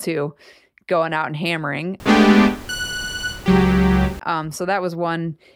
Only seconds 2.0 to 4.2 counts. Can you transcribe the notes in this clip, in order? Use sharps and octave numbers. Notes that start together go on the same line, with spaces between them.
G#3 A3 B3 D4 G4
F#6
C#2 F#3 G4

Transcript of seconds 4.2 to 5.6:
Um, so that was one